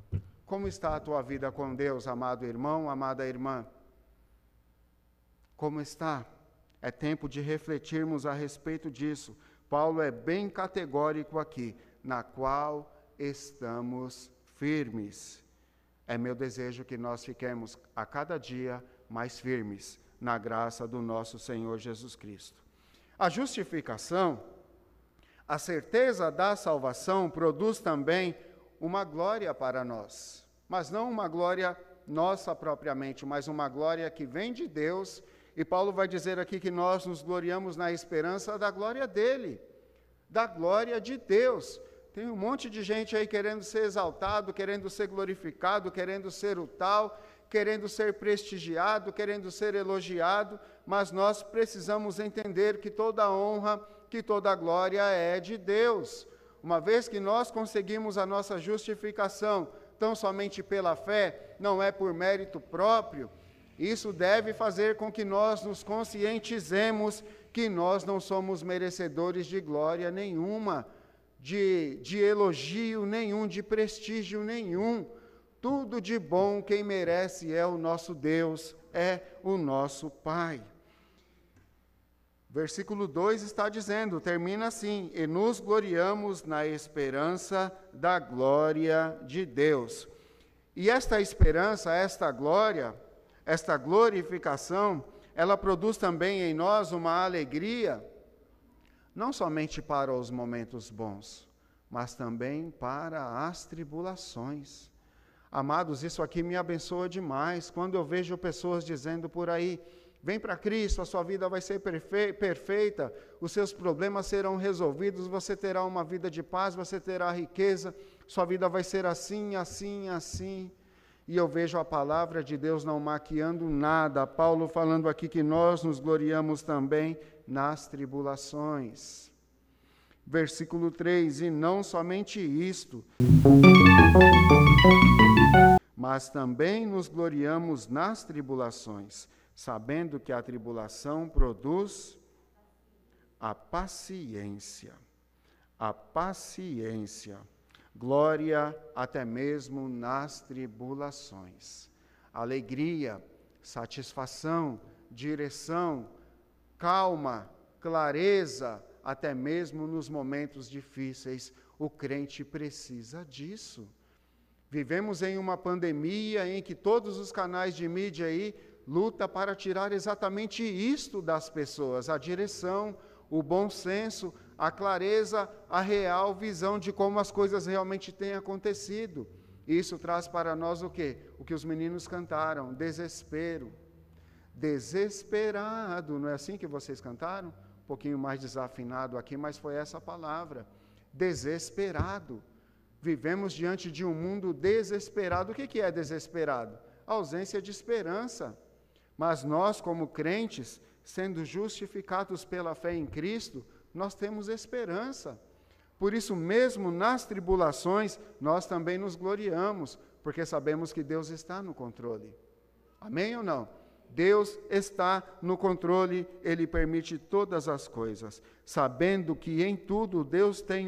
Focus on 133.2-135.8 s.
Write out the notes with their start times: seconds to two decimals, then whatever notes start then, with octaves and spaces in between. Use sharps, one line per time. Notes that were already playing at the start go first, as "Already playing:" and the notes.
Already playing: B2
133.29 G#1
133.45 C#3
133.63 F#3 D6
133.75 C#6
133.80 F#2
133.86 A5
133.98 E2 G#5
134.15 F#3
134.21 A5
134.32 E2 C#6
134.50 D3 D6
134.67 B1 C#6
134.78 B5
134.85 F#3
134.91 C#6
135.02 B1 C#6
135.19 A2 B5
135.37 C#2 A5
135.54 F#3 F#5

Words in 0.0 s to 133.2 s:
Como está a tua vida com Deus, amado irmão, amada irmã? Como está? É tempo de refletirmos a respeito disso. Paulo é bem categórico aqui, na qual estamos firmes. É meu desejo que nós fiquemos a cada dia mais firmes na graça do nosso Senhor Jesus Cristo. A justificação, a certeza da salvação, produz também uma glória para nós, mas não uma glória nossa propriamente, mas uma glória que vem de Deus. E Paulo vai dizer aqui que nós nos gloriamos na esperança da glória dele, da glória de Deus. Tem um monte de gente aí querendo ser exaltado, querendo ser glorificado, querendo ser o tal, querendo ser prestigiado, querendo ser elogiado, mas nós precisamos entender que toda honra, que toda glória é de Deus. Uma vez que nós conseguimos a nossa justificação tão somente pela fé, não é por mérito próprio, isso deve fazer com que nós nos conscientizemos que nós não somos merecedores de glória nenhuma de, de elogio nenhum, de prestígio nenhum. Tudo de bom quem merece é o nosso Deus, é o nosso Pai. Versículo 2 está dizendo, termina assim: E nos gloriamos na esperança da glória de Deus. E esta esperança, esta glória, esta glorificação, ela produz também em nós uma alegria não somente para os momentos bons, mas também para as tribulações. Amados, isso aqui me abençoa demais quando eu vejo pessoas dizendo por aí: vem para Cristo, a sua vida vai ser perfeita, os seus problemas serão resolvidos, você terá uma vida de paz, você terá riqueza, sua vida vai ser assim, assim, assim. E eu vejo a palavra de Deus não maquiando nada. Paulo falando aqui que nós nos gloriamos também nas tribulações. Versículo 3: E não somente isto,